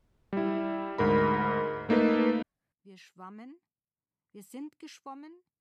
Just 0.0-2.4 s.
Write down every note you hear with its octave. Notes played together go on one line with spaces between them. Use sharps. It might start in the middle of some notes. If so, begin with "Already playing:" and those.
G3 E4
D2 G#2 A#4 B5
A3 A#3 D#4 A4 B4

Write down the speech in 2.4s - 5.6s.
Wir schwammen, wir sind geschwommen,